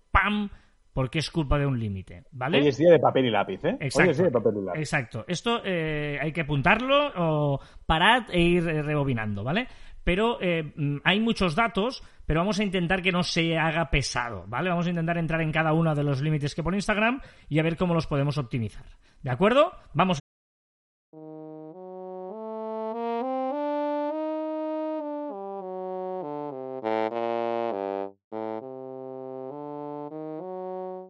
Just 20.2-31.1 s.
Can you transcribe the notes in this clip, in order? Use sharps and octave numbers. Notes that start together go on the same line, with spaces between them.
D#3
F#3
A3
A#3
C4
D4
D#4
D4
G3
F#3
D3
C3
A2
A#2
G2
A2
C3
D3
D#3
F#3